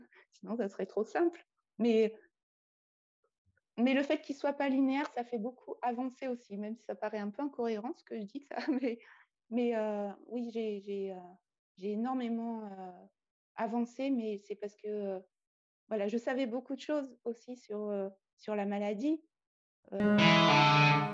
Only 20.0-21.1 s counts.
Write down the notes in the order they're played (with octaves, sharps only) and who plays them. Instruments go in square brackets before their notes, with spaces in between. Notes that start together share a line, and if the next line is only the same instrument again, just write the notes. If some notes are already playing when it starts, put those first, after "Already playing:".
Already playing: [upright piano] G#3
[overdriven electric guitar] E3
D3